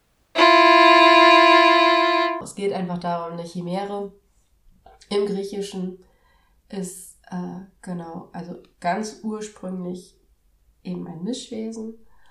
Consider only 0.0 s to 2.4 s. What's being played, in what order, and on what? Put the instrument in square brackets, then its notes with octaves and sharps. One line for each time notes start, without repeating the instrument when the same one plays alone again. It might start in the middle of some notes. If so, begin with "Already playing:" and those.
[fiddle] E4 F4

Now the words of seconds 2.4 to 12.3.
es geht einfach darum, eine Chimäre im Griechischen ist äh, genau, also ganz ursprünglich eben ein Mischwesen,